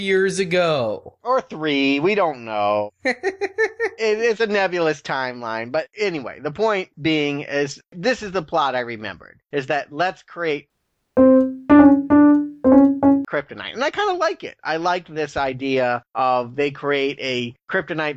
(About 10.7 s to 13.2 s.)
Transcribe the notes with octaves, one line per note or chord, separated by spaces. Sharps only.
C4
D4
C#4
D4
C4
C#4
C#4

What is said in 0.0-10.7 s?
years ago. Or three, we don't know. it's a nebulous timeline, but anyway, the point being is this is the plot I remembered, is that let's create